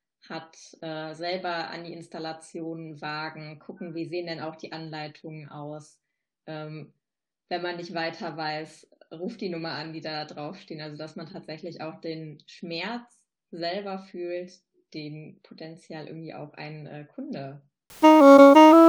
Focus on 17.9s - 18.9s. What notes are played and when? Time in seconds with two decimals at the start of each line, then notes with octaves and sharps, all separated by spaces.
18.03 D#4
18.21 C#4
18.38 C#4
18.55 D#4
18.72 E4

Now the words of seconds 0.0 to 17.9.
hat, äh, selber an die Installation wagen, gucken, wie sehen denn auch die Anleitungen aus ähm, wenn man nicht weiter weiß, ruft die Nummer an, die da draufstehen. Also dass man tatsächlich auch den Schmerz selber fühlt, den potenziell irgendwie auch ein äh, Kunde